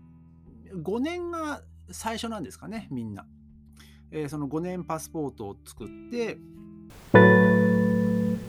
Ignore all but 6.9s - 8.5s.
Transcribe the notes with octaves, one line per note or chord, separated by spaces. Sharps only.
A2 F#3 A3 B4 A6